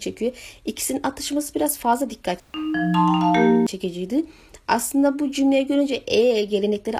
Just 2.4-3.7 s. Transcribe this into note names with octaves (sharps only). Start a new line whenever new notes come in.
D#4
F3
D#4 A5 C6
G5 A#5
D#4
F5 A5
A#3 G4 A#4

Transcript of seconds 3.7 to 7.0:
çekiciydi. Aslında bu cümleyi görünce e geleneklere